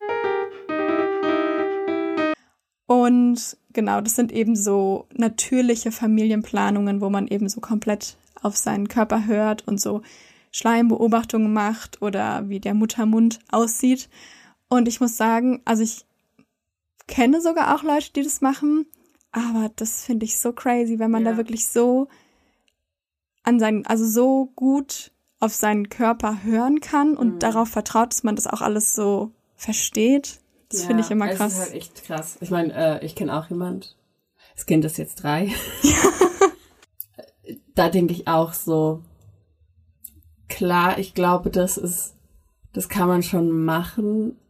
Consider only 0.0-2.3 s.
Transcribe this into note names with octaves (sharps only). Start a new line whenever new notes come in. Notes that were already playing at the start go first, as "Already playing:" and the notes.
Already playing: G#4
A#4
G4
D#4
G4
E4
G4
D#4
E4
G4
E4
D#4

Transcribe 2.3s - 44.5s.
Und genau, das sind eben so natürliche Familienplanungen, wo man eben so komplett auf seinen Körper hört und so Schleimbeobachtungen macht oder wie der Muttermund aussieht. Und ich muss sagen, also ich kenne sogar auch Leute, die das machen, aber das finde ich so crazy, wenn man Ja. da wirklich so an seinen, also so gut auf seinen Körper hören kann und Mhm. darauf vertraut, dass man das auch alles so versteht. Das finde ich immer krass. ist halt echt krass. Ich meine, äh, ich kenne auch jemand. Das Kind ist jetzt drei. da denke ich auch so, klar, ich glaube, das ist, das kann man schon machen.